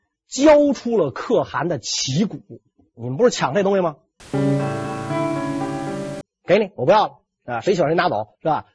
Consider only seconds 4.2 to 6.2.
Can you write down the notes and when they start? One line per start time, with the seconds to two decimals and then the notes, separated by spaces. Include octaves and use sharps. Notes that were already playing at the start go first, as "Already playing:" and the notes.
4.34 C#3 G3
4.59 A2
4.84 A2
5.10 D3 E4
5.36 C#4
5.61 G4
5.87 G3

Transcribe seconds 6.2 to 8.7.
给你，我不要了啊！谁喜欢谁拿走，是吧？